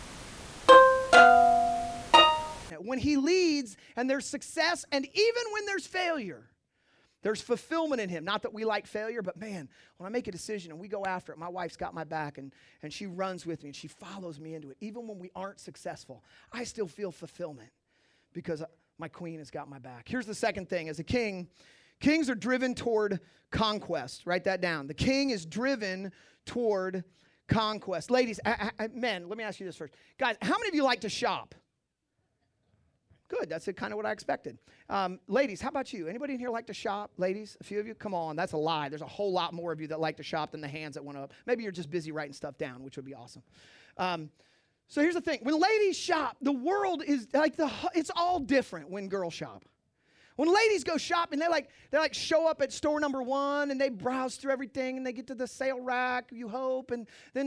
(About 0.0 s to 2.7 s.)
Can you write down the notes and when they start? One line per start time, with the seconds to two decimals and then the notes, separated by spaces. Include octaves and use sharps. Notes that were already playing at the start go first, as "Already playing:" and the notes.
0.69 C5
1.13 B3 F5
2.14 D#5 A#5